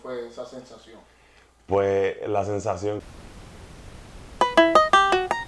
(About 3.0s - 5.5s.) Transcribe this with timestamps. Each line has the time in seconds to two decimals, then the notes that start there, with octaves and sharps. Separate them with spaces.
4.41 B4
4.57 E4
4.75 D#5
4.93 G4
5.12 F#4
5.31 A#5